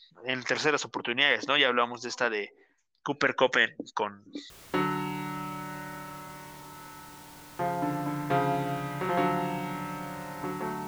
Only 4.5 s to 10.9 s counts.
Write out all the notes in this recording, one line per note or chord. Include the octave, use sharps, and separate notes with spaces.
D3 F#3
C#3 F3
D3
D3
C#3 F3
F#3
F3
D3 F#3
D3 F#3
F#3 A3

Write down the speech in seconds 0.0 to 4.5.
en terceras oportunidades, ¿no? Ya hablamos de esta de Cooper Copen con